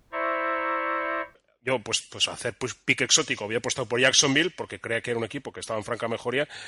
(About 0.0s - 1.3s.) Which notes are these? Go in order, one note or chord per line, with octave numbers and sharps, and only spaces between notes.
E4 C5 D5 E5 A#5 C#6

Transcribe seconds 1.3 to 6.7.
yo pues pues hacer pues pique exótico había apostado por Jacksonville porque creía que era un equipo que estaba en franca mejoría